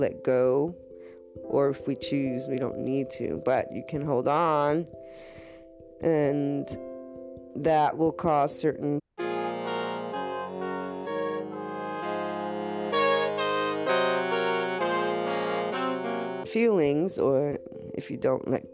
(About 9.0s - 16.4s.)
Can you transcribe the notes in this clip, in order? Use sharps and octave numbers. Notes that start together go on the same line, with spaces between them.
A#2 F3 G#3 F4 G#4
F#4 A#4
F#2 C#3 F#3 G#4 C5
F#4 A#4
G#2 D#3 F#3 A#4 C#5
G#4 C5
G#2 F3 G#3
G#2 D#3 G#3 A#4 C#5
C5 D#5
C3 F#3 C5 D#5
A#4 C#5
A#2 F3 G#3 G#4 C5
A#3 C#4
C3 F#3 C4
A#3 C#4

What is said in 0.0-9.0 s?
let go or if we choose we don't need to but you can hold on and that will cause certain